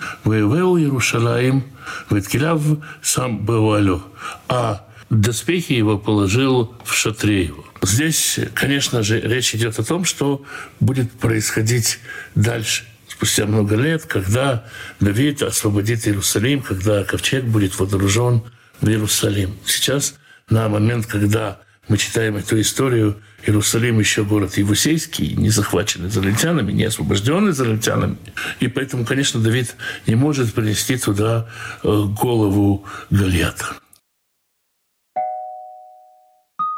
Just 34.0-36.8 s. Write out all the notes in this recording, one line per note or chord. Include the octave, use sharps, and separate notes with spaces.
D#5 F#5
D#6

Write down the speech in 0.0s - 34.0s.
воевал Иерушалаим, Веткиляв сам Бавалю, а доспехи его положил в шатре его. Здесь, конечно же, речь идет о том, что будет происходить дальше спустя много лет, когда Давид освободит Иерусалим, когда ковчег будет водружен в Иерусалим. Сейчас, на момент, когда мы читаем эту историю, Иерусалим еще город Евусейский, не захваченный израильтянами, не освобожденный израильтянами. И поэтому, конечно, Давид не может принести туда э, голову Галията.